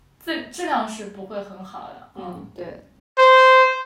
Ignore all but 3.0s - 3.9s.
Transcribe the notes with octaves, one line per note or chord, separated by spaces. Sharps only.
C5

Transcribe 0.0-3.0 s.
质质量是不会很好的。嗯，对。